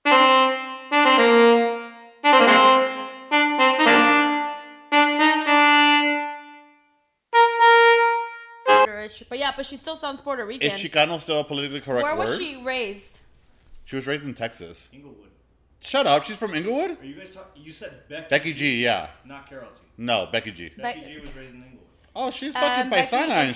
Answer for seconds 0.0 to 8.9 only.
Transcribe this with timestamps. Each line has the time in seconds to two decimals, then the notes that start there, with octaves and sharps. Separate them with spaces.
0.06 D4
0.12 C4
0.93 D4
1.05 C4
1.18 A#3
2.25 D4
2.33 C4
2.40 A#3
2.47 G#3 C4
3.32 D4
3.60 C4
3.80 D#4
3.86 A#3 D4
4.93 D4
5.20 D#4
5.48 D4
7.35 A#4
7.61 A#4
8.68 G#4 C5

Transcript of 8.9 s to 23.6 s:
or is she, but yeah, but she still sounds Puerto Rican. Is Chicano still a politically correct Where word? was she raised? She was raised in Texas. Inglewood. Shut up. She's from Inglewood. Are you guys talking? You said Becky. Becky G. Yeah. Not Karol G. No, Becky G. Becky Be- G was raised in Inglewood. Oh, she's fucking Um, Becky paisana and